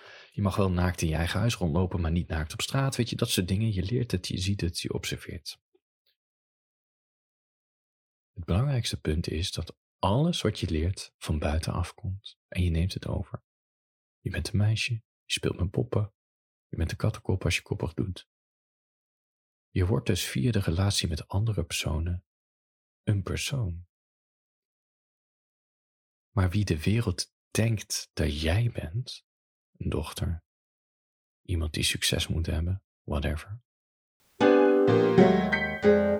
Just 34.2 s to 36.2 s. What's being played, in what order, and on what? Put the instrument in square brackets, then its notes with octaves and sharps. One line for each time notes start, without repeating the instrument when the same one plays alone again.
[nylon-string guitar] B3 C4 D4 [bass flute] G4 [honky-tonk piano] G#5 F#6
[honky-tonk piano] A#2 F3 A#3
[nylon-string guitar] D#2 G#3 F#5 [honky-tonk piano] F#3 A3
[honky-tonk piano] G6 B6 C#7
[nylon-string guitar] F2 G#3 G#4 [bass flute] D5